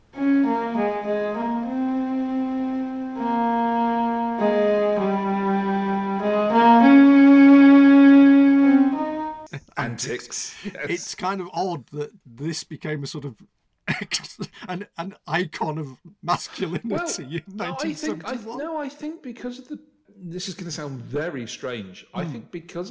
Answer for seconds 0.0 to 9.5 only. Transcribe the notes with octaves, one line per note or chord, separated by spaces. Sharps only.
C#4
A#3
G#3
G#3
A#3
C4
A#3
G#3
G3
G#3
A#3
C#4
C4
D#4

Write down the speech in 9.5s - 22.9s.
Sort of Antics. Yes. It's kind of odd that this became a sort of an an icon of masculinity in no, I think I, no, I think because of the. This is going to sound very strange. I Hmm. think because